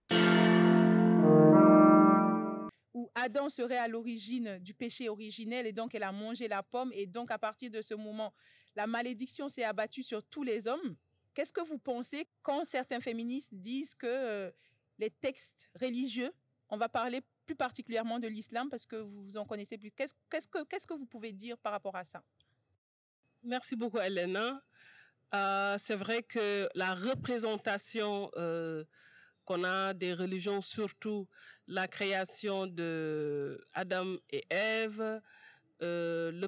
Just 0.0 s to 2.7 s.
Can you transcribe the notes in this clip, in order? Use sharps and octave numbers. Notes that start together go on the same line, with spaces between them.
F3 A3
D#3 D#4
G3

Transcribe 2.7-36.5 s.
où Adam serait à l'origine du péché originel et donc elle a mangé la pomme et donc à partir de ce moment, la malédiction s'est abattue sur tous les hommes. Qu'est-ce que vous pensez quand certains féministes disent que euh, les textes religieux, on va parler plus particulièrement de l'islam parce que vous en connaissez plus, qu'est-ce, que, vous pouvez dire par rapport à ça? Merci beaucoup, Elena. Euh, c'est vrai que la représentation euh, qu'on a des religions, surtout la création de Adam et Ève, le